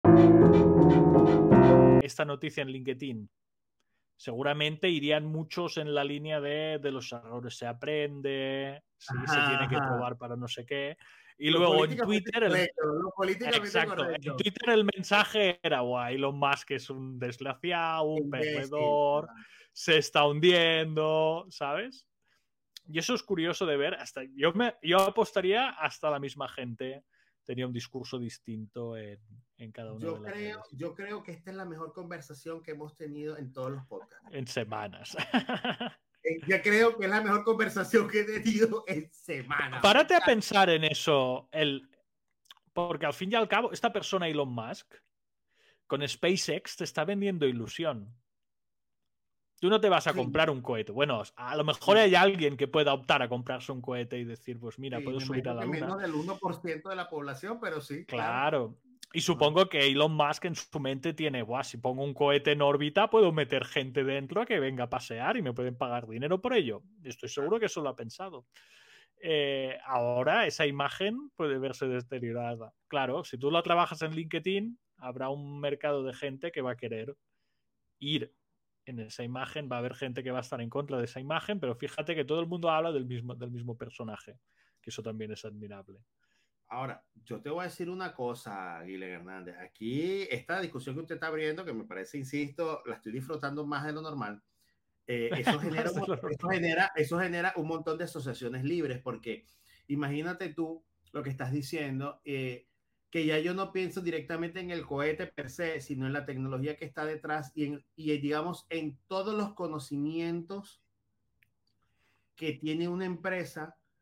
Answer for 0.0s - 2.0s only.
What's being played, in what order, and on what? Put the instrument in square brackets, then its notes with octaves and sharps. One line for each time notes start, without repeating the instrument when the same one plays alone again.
[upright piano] A1 A2 E3 F4
F1 F2 E3 G#4
E2 D3 F3
G#1 G#2 E3 G#4
C2 C3 F3 F4
C4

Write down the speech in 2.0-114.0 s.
esta noticia en LinkedIn, seguramente irían muchos en la línea de, de los errores se aprende, sí, se tiene que probar para no sé qué. Y Lo luego en Twitter, el, exacto, en Twitter el mensaje era, guay, Elon Musk es un desgraciado, un perdedor, se está hundiendo, ¿sabes? Y eso es curioso de ver. Hasta, yo, me, yo apostaría hasta la misma gente tenía un discurso distinto en, en cada una Yo de las creo, redes. yo creo que esta es la mejor conversación que hemos tenido en todos los podcasts. En semanas. Eh, Yo creo que es la mejor conversación que he tenido en semanas. Párate a pensar en eso. El, porque al fin y al cabo, esta persona, Elon Musk, con SpaceX te está vendiendo ilusión. Tú no te vas a Sí. comprar un cohete. Bueno, a lo mejor hay alguien que pueda optar a comprarse un cohete y decir, pues mira, Sí, puedo subir a la luna. Menos del 1% de la población, pero sí. Claro. Y supongo que Elon Musk en su mente tiene, guau, si pongo un cohete en órbita, puedo meter gente dentro a que venga a pasear y me pueden pagar dinero por ello. Estoy seguro que eso lo ha pensado. Eh, ahora esa imagen puede verse deteriorada. Claro, si tú la trabajas en LinkedIn, habrá un mercado de gente que va a querer ir en esa imagen, va a haber gente que va a estar en contra de esa imagen, pero fíjate que todo el mundo habla del mismo, del mismo personaje, que eso también es admirable. Ahora, yo te voy a decir una cosa, Guilherme Hernández. Aquí, esta discusión que usted está abriendo, que me parece, insisto, la estoy disfrutando más de lo normal. eh, eso, genera, un- eso, genera, eso genera un montón de asociaciones libres, porque imagínate tú lo que estás diciendo, eh, que ya yo no pienso directamente en el cohete per se, sino en la tecnología que está detrás y, en, y digamos, en todos los conocimientos que tiene una empresa